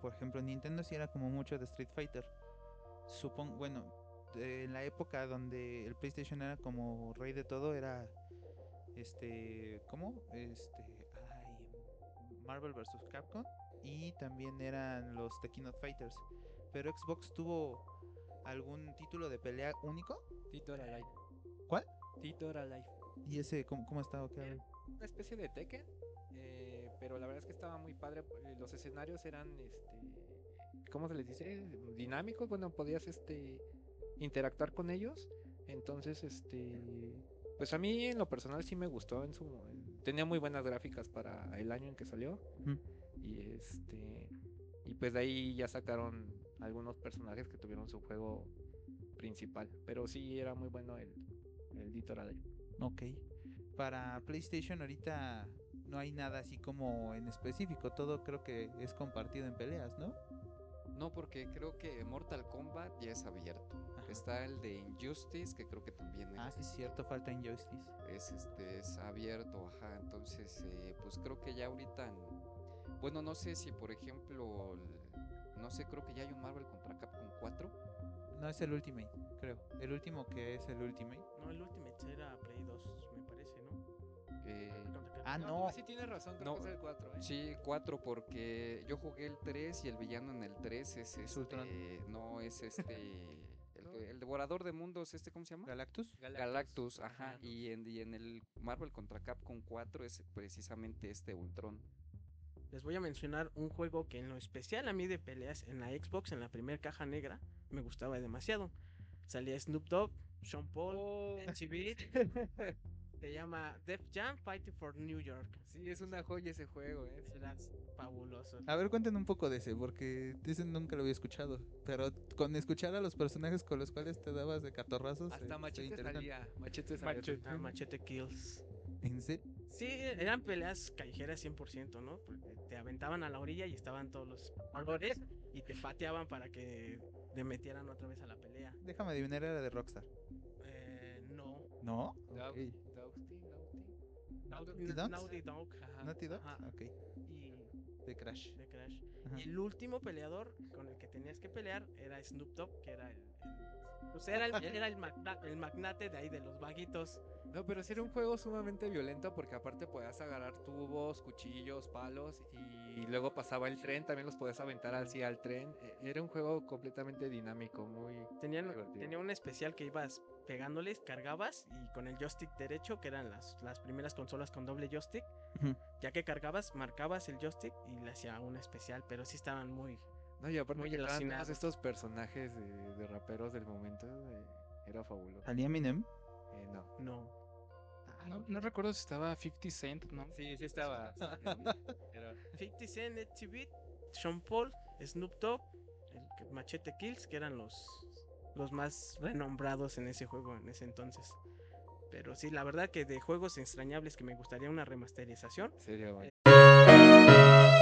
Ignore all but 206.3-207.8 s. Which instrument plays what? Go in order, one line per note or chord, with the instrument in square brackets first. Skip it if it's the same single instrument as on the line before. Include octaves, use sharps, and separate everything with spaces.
[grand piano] C#3 [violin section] C#5
[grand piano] F#3 A#3 D#4 [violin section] D#5
[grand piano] C#3 [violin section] E5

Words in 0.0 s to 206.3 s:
Por ejemplo, Nintendo sí era como mucho de Street Fighter. Supongo, bueno, de- en la época donde el PlayStation era como rey de todo, era este, ¿cómo? Este, ay, Marvel vs. Capcom y también eran los Tekken of Fighters. Pero Xbox tuvo algún título de pelea único. Tito era Life. ¿Cuál? Tito era Life. ¿Y ese cómo, cómo está? Una especie de Tekken, eh, pero la verdad es que estaba muy padre. eh, Los escenarios eran, este, ¿cómo se les dice? Dinámicos. Bueno, podías, este, interactuar con ellos. Entonces, este, pues a mí en lo personal sí me gustó. En su, en- tenía muy buenas gráficas para el año en que salió. Y este, y pues de ahí ya sacaron algunos personajes que tuvieron su juego principal. Pero sí era muy bueno el, el Dito. Ok. Para PlayStation ahorita no hay nada así como en específico. Todo creo que es compartido en peleas, ¿no? No, porque creo que Mortal Kombat ya es abierto. Ajá. Está el de Injustice, que creo que también Ah, es, sí, es cierto, falta Injustice. es, este, es abierto, ajá. Entonces, eh, pues creo que ya ahorita. en- Bueno, no sé si, por ejemplo, no sé, creo que ya hay un Marvel contra Capcom 4. No es el Ultimate, creo. El último que es el Ultimate. No, el Ultimate era Play 2, me parece, ¿no? eh, Ah, no. sí tienes razón, creo creo es que es el 4, ¿eh? Sí, 4 porque yo jugué el 3 y el villano en el 3 es este, no es este, el, devorador de mundos, este, ¿cómo se llama? Galactus. Galactus, ajá, Ajá. y en, y en el Marvel contra Capcom 4 es precisamente este Ultron. Les voy a mencionar un juego que en lo especial a mí de peleas en la Xbox, en la primera caja negra, me gustaba demasiado. Salía Snoop Dogg, Sean Paul, Oh. Se llama Def Jam Fighting for New York. sí, es una joya ese juego, ¿eh? Era fabuloso. A ver, cuenten un poco de ese, porque ese nunca lo había escuchado. Pero con escuchar a los personajes con los cuales te dabas de catorrazos. Hasta eh, Machete salía. Machete salía. Machete, ah, Machete Kills. ¿En serio? Sí, eran peleas callejeras 100%, ¿no? Porque te aventaban a la orilla y estaban todos los jugadores y te pateaban para que te metieran otra vez a la pelea. Déjame adivinar, era de Rockstar. Eh, no. ¿No? Dau- Ok. Daughty, Daughty. Naughty Dogs? Naughty Dog. Ajá. ¿Naughty Dog? Ajá. Ok. Y De Crash. de Crash. Ajá. Y el último peleador con el que tenías que pelear era Snoop Dogg, que era el. el- pues era el, era el, magna- el magnate de ahí de los vaguitos. No, pero sí era un juego sumamente violento porque aparte podías agarrar tubos, cuchillos, palos y luego pasaba el tren, también los podías aventar así al tren. E- Era un juego completamente dinámico, muy... Tenían, Divertido. tenía un especial que ibas pegándoles, cargabas y con el joystick derecho, que eran las, las primeras consolas con doble joystick, ya que cargabas, marcabas el joystick y le hacía un especial, pero sí estaban muy... No, y aparte Muy todos estos personajes de, de raperos del momento, eh, era fabuloso. ¿Salía Eminem? Eh, no. No. No, no recuerdo si estaba 50 Cent, ¿no? Sí, sí estaba. Era- 50 Cent, HB, Sean Paul, Snoop Dogg el Machete Kills, que eran los, los más renombrados en ese juego en ese entonces. Pero sí, la verdad que de juegos extrañables que me gustaría una remasterización, Sería bueno.